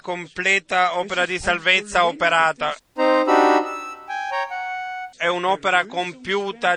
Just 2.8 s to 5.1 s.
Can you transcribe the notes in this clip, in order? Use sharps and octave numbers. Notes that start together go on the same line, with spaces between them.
C4 D#4 C5 A#5
D4 D#4 F#4 G4 B5 E6
E6
G5 G#5
C#5 G5 A#5
F#5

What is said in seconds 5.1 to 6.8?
è un'opera compiuta